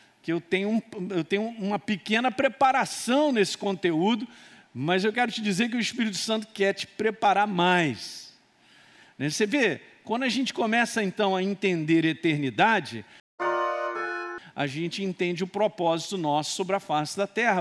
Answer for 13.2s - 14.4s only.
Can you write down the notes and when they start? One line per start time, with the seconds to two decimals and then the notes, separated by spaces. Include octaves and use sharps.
13.40 F4 A#4 D5 D#5 F#5 A#5
13.95 A4 G#5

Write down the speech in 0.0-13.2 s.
que eu tenho, um, eu tenho uma pequena preparação nesse conteúdo, mas eu quero te dizer que o Espírito Santo quer te preparar mais. Né, você vê, quando a gente começa então a entender eternidade,